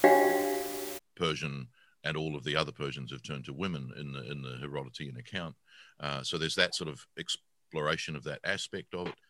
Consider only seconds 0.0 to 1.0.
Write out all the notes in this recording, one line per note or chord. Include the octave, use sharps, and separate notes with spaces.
D4 F#4 G4 C#5 F5 G5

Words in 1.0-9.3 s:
Persian and all of the other Persians have turned to women in the in the Herodotean account. Uh, so there's that sort of exploration of that aspect of it.